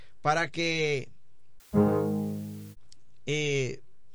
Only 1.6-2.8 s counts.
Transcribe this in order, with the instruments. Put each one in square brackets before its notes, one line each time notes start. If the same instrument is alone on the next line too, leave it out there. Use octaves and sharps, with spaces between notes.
[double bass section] G#2 D#3 G#3